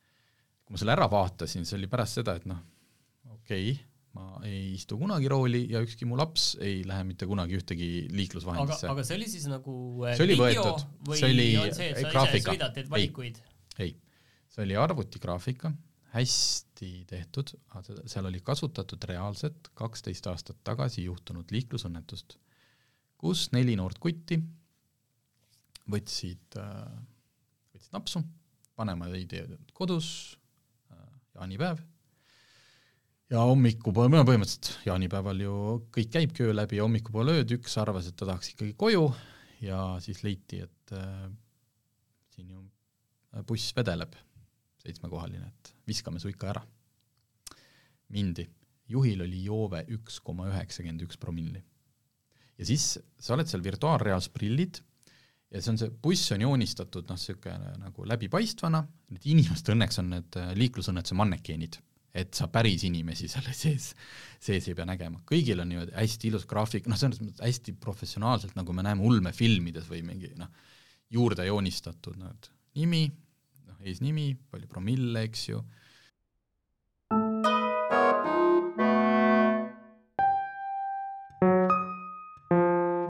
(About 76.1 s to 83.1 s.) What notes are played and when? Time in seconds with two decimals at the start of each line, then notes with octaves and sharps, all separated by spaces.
77.11 A3 A5 E6
77.44 B4 D#5
77.91 G#3 B3 A#4 C#5 E5
78.24 F3 D#4
78.78 B2 A3
80.19 G5
81.42 F#3
81.70 D#6
82.51 F3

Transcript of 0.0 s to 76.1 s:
kui ma selle ära vaatasin, see oli pärast seda, et noh, okei okay,, ma ei istu kunagi rooli ja ükski mu laps ei lähe mitte kunagi ühtegi liiklusvahendisse. aga, see oli siis nagu äh, see oli võetud, see oli see, sa graafika. valikuid? ei, see oli arvutigraafika, hästi tehtud, seal oli kasutatud reaalset kaksteist aastat tagasi juhtunud liiklusõnnetust, kus neli noort kutti võtsid, äh, võtsid napsu, vanemad ei tee kodus, äh, jaanipäev ja hommikupoole, no põhimõtteliselt jaanipäeval ju kõik käibki öö läbi ja hommikupoole ööd, üks arvas, et ta tahaks ikkagi koju ja siis leiti, et äh, siin ju äh, buss vedeleb, seitsmekohaline, et viskame su ikka ära. mindi, juhil oli joove üks koma üheksakümmend üks promilli. ja siis sa oled seal virtuaalreaalsus prillid ja see on see, buss on joonistatud noh, niisugune nagu läbipaistvana, need inimesed õnneks on need äh, liiklusõnnetuse mannekeenid et sa päris inimesi selle sees, sees ei pea nägema. kõigil on niimoodi hästi ilus graafik, noh, selles mõttes hästi professionaalselt, nagu me näeme ulmefilmides või mingi noh, juurde joonistatud noh, et nimi, noh, eesnimi, palju promille, eks ju,